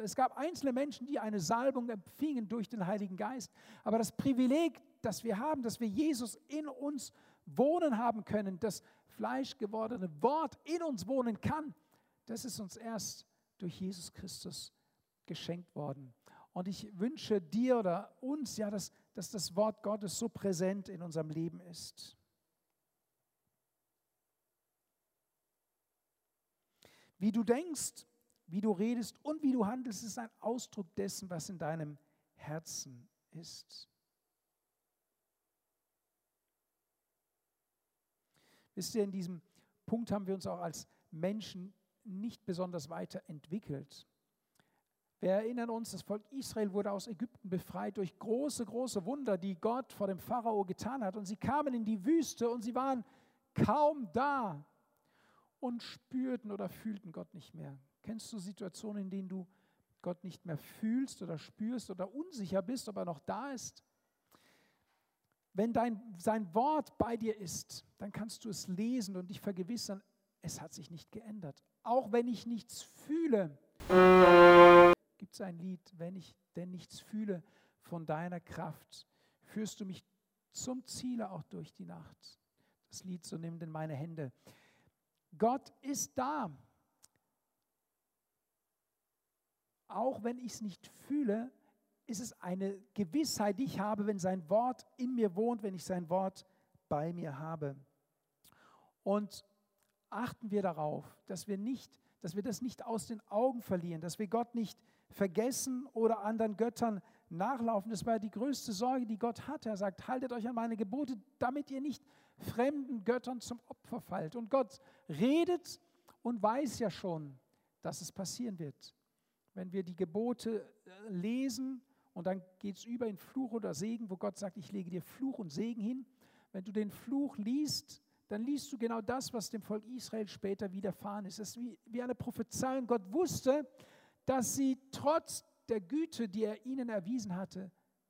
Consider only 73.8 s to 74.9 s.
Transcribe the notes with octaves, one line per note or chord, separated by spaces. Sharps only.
F#3
F3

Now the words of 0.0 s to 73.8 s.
Es gab einzelne Menschen, die eine Salbung empfingen durch den Heiligen Geist. Aber das Privileg, das wir haben, dass wir Jesus in uns wohnen haben können, das fleischgewordene Wort in uns wohnen kann, das ist uns erst durch Jesus Christus geschenkt worden. Und ich wünsche dir oder uns ja, dass, dass das Wort Gottes so präsent in unserem Leben ist. Wie du denkst, wie du redest und wie du handelst, ist ein Ausdruck dessen, was in deinem Herzen ist. Wisst ihr, in diesem Punkt haben wir uns auch als Menschen nicht besonders weiterentwickelt. Wir erinnern uns, das Volk Israel wurde aus Ägypten befreit durch große, große Wunder, die Gott vor dem Pharao getan hat. Und sie kamen in die Wüste und sie waren kaum da und spürten oder fühlten Gott nicht mehr. Kennst du Situationen, in denen du Gott nicht mehr fühlst oder spürst oder unsicher bist, ob er noch da ist? Wenn dein, sein Wort bei dir ist, dann kannst du es lesen und dich vergewissern, es hat sich nicht geändert. Auch wenn ich nichts fühle,